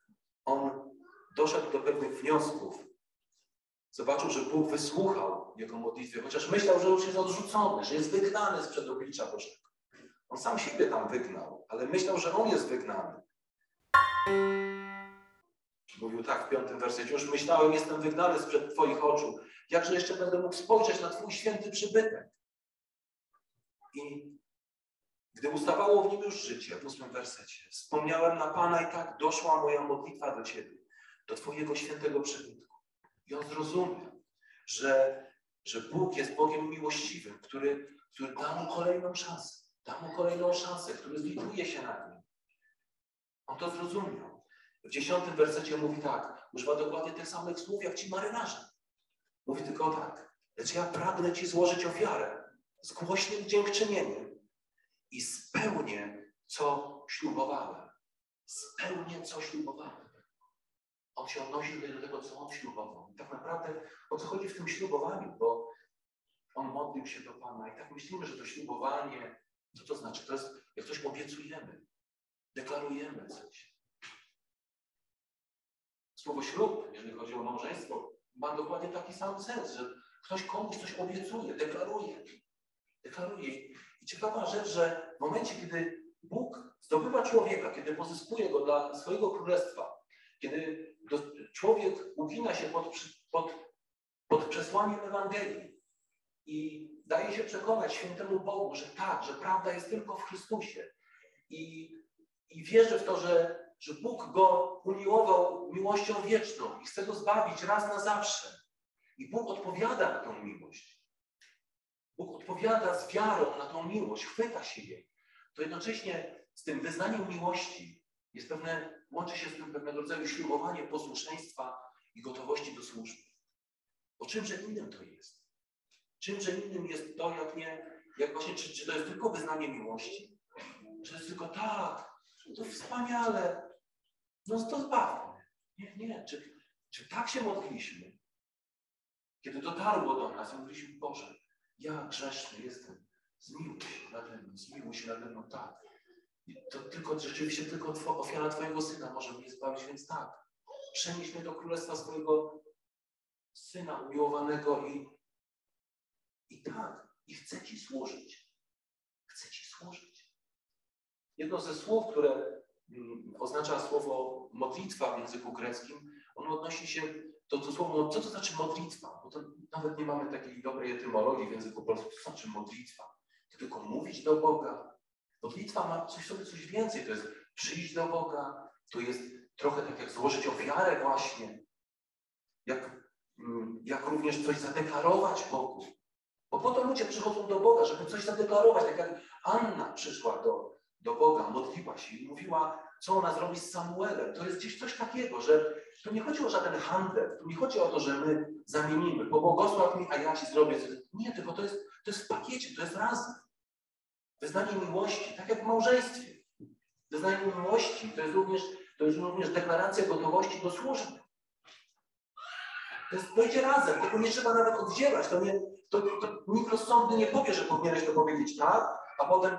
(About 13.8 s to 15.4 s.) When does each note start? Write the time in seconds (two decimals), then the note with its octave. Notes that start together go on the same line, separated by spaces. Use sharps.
13.94 C6 F6 A6 A#6
14.26 G3